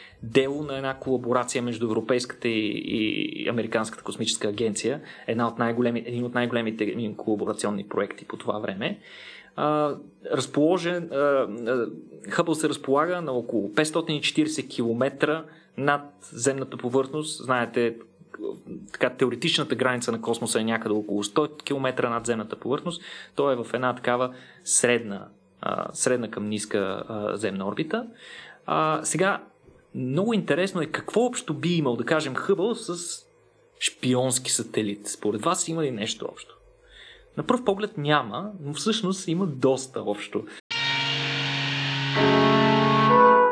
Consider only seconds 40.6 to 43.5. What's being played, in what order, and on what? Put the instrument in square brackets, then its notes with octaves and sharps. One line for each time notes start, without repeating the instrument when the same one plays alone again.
[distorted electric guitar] C#2 A#4
[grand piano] F#2 G#3 [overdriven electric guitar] A3
[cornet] B4